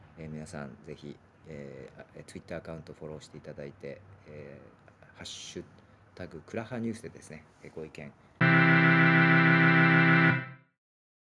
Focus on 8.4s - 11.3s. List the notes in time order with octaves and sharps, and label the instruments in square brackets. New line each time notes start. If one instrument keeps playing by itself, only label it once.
[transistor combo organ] C3 E3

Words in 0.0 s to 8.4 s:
えー皆さんぜひ、えーあえー、Twitter アカウントフォローしていただいて、えー ハッシュタグクラハニュースでですね、えーご意見